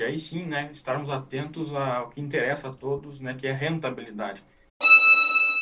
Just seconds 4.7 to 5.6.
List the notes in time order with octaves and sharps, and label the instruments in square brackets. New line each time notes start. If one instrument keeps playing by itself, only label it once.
[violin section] E6